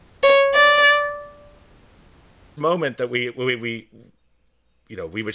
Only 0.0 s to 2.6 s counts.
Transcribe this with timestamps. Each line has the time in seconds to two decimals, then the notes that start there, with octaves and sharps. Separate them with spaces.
0.23 C#5
0.55 D5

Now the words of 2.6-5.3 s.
moment that we we, we you know, we would